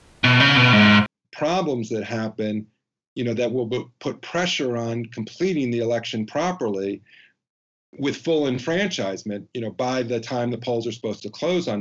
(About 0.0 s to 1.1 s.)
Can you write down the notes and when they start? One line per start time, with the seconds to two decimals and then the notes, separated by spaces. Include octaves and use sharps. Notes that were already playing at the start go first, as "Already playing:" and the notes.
0.24 B2
0.40 C#3
0.56 B2
0.73 G#2